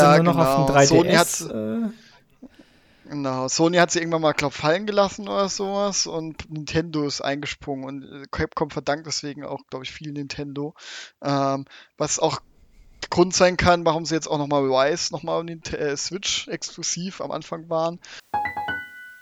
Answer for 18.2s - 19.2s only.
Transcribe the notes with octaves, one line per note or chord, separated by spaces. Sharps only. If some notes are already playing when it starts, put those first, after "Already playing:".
G#5
B6
G#5
F#6